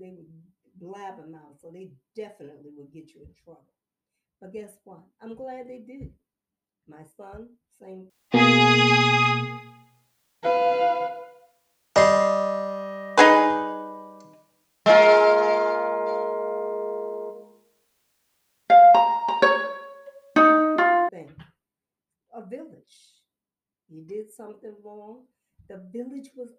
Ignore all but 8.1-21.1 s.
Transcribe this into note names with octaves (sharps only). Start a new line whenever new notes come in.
B2 A#3 G#4 D#6
B4 F5
G3 D#5 C6
D#4 G#4 B4
G#3 A#3 F4
F5
A#5
A#5
C#5
D#4
F4